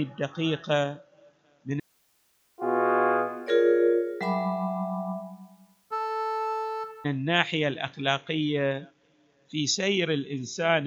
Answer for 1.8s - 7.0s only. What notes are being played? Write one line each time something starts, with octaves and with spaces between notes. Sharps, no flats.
B2 F4 F#4 G#4
F4 G#4 A#4 C#5 D5
F#3 G3 E5 G#5 B5 D6
A4